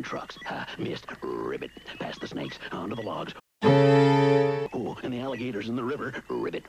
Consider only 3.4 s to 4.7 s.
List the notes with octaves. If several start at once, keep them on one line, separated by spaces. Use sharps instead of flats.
C#3 A4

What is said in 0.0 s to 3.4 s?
trucks. Ha, missed. Ribbit. Past the snakes, onto the logs,